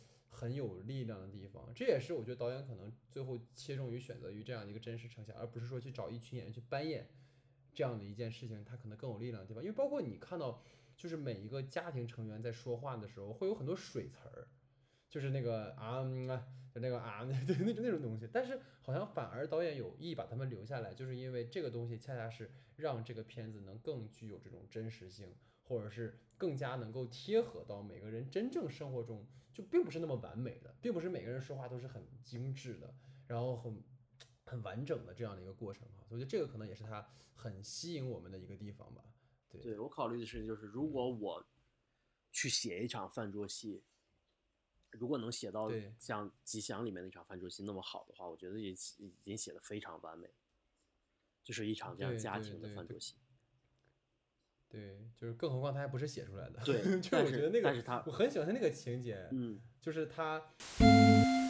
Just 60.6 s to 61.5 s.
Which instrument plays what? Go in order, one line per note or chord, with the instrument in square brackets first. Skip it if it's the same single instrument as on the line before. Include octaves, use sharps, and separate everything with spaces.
[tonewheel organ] G#2 A3 [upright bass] C4 [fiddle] F5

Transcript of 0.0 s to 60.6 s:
很有力量的地方，这也是我觉得导演可能最后切中于选择于这样的一个真实呈现，而不是说去找一群演员去扮演这样的一件事情，他可能更有力量的地方。因为包括你看到，就是每一个家庭成员在说话的时候，会有很多水词儿。就是那个啊，就那个啊， 对那种那种东西，但是好像反而导演有意把他们留下来，就是因为这个东西恰恰是让这个片子能更具有这种真实性，或者是更加能够贴合到每个人真正生活中，就并不是那么完美的，并不是每个人说话都是很精致的，然后很很完整的这样的一个过程哈，所以我觉得这个可能也是它很吸引我们的一个地方吧。对，对我考虑的事情，就是如果我去写一场饭桌戏，如果能写到像《吉祥》里面那场饭桌戏那么好的话，我觉得也已经写的非常完美，就是一场这样家庭的饭桌戏。对，就是更何况他还不是写出来的， 对就是我觉得那个，但是他我很喜欢他那个情节，嗯，就是他